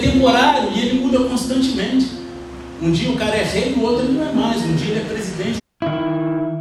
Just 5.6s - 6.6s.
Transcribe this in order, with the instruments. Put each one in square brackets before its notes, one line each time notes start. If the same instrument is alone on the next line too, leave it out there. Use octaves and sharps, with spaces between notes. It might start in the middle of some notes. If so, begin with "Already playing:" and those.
[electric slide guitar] D#3 E4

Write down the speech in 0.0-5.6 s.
temporário e ele muda constantemente. Um dia o cara é rei, no outro ele não é mais. Um dia ele é presidente,